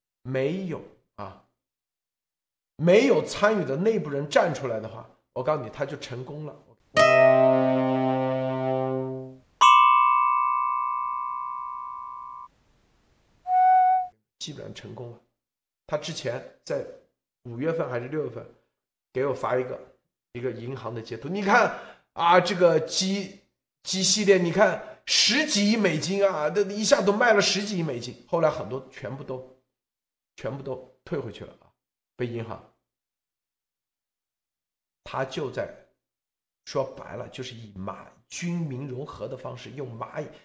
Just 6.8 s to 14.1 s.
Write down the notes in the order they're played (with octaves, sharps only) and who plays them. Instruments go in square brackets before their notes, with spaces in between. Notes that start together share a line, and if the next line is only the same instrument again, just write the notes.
[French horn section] C3 [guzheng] D#5 E5
[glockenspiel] B5 C6 D6 C#7 E7
[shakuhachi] F#5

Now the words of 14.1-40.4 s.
基本上成功了。他之前在五月份还是六月份给我发一个一个银行的截图。你看 啊，这个 G G 系列，你看十几亿美金啊，这一下都卖了十几亿美金，后来很多全部都 全部都退回去了啊，被银行。他就在说白了，就是以马军民融合的方式，用蚂蚁